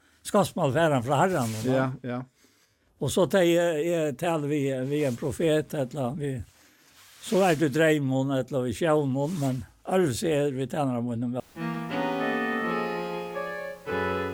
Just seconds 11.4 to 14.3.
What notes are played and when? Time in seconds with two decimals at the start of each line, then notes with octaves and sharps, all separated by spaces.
11.56 E3 A#3
11.89 B3 C#4 D4 G4 G#4 A#5
12.19 A#3 A4 D#5
12.64 F3 G#4
13.35 C#5 D5
13.87 F#2 G#4 A4 B4